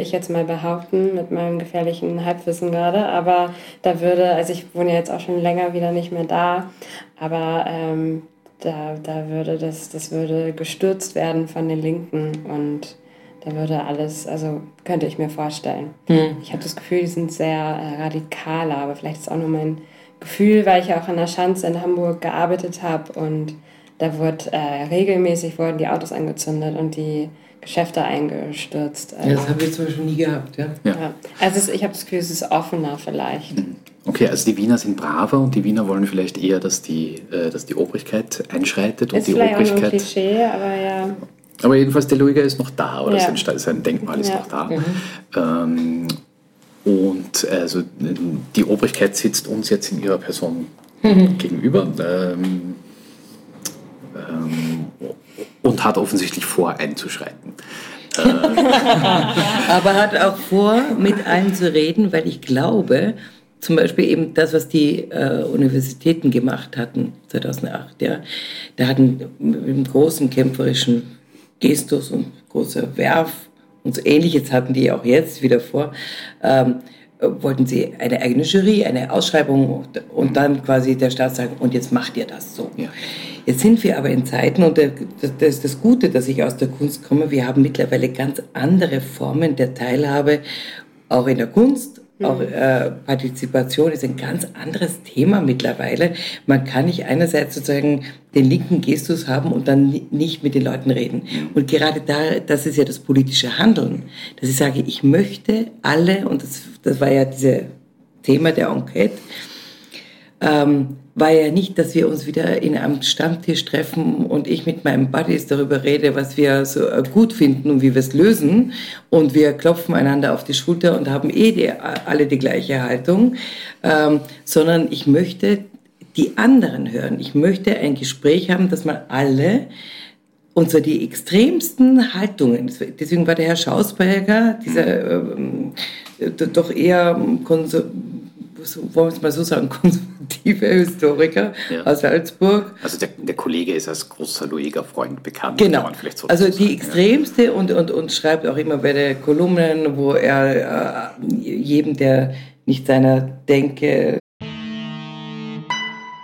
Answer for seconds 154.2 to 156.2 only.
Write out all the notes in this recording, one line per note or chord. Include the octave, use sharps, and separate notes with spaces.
D#3 A3
B5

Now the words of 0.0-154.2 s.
ich jetzt mal behaupten, mit meinem gefährlichen Halbwissen gerade, aber da würde, also ich wohne jetzt auch schon länger wieder nicht mehr da, aber ähm, da, da würde das, das würde gestürzt werden von den Linken und da würde alles, also könnte ich mir vorstellen. Mhm. Ich habe das Gefühl, die sind sehr äh, radikaler, aber vielleicht ist es auch nur mein Gefühl, weil ich ja auch an der Schanze in Hamburg gearbeitet habe und da wurde äh, regelmäßig wurden die Autos angezündet und die Geschäfte eingestürzt. Also, ja, das haben wir zum Beispiel nie gehabt, ja. ja. ja. Also es, ich habe das Gefühl, es ist offener vielleicht. Okay, also die Wiener sind braver und die Wiener wollen vielleicht eher, dass die, äh, dass die Obrigkeit einschreitet und ist die vielleicht Obrigkeit. Auch ein Klischee, aber ja. Aber jedenfalls der Luiger ist noch da oder ja. sein, sein Denkmal ist ja. noch da. Mhm. Ähm, und also die Obrigkeit sitzt uns jetzt in ihrer Person mhm. gegenüber. Ähm, ähm, und hat offensichtlich vor, einzuschreiten. Aber hat auch vor, mit allen zu reden, weil ich glaube, zum Beispiel eben das, was die äh, Universitäten gemacht hatten 2008, ja, da hatten mit einem großen kämpferischen Gestus und großer Werf und so ähnliches hatten die auch jetzt wieder vor, ähm, wollten sie eine eigene Jury, eine Ausschreibung und dann quasi der Staat sagen, und jetzt macht ihr das so. Ja. Jetzt sind wir aber in Zeiten, und das ist das Gute, dass ich aus der Kunst komme, wir haben mittlerweile ganz andere Formen der Teilhabe, auch in der Kunst. Auch mhm. äh, Partizipation ist ein ganz anderes Thema mittlerweile. Man kann nicht einerseits sozusagen den linken Gestus haben und dann nicht mit den Leuten reden. Mhm. Und gerade da, das ist ja das politische Handeln, dass ich sage, ich möchte alle, und das, das war ja dieses Thema der Enquete, ähm, war ja nicht, dass wir uns wieder in einem Stammtisch treffen und ich mit meinen Buddies darüber rede, was wir so äh, gut finden und wie wir es lösen. Und wir klopfen einander auf die Schulter und haben eh die, alle die gleiche Haltung, ähm, sondern ich möchte die anderen hören. Ich möchte ein Gespräch haben, dass man alle und zwar die extremsten Haltungen. Deswegen war der Herr Schausberger, dieser ähm, doch eher konservativ wollen wir es mal so sagen, konservative Historiker ja. aus Salzburg. Also der, der, Kollege ist als großer Lueger-Freund bekannt. Genau. So also die sagen, extremste ja. und, und, und schreibt auch immer bei den Kolumnen, wo er äh, jedem, der nicht seiner Denke